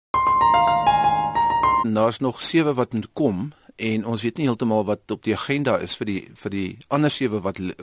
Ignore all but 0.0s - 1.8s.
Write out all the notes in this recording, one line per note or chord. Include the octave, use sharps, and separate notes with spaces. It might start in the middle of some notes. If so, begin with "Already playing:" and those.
C6
C6
A#5
F5
F5
G#5
G#5
A#5
A#5
C6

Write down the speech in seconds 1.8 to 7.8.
en daar's nog 7 wat moet kom en ons weet nie heeltemal wat op die agenda is vir die vir die ander 7 wat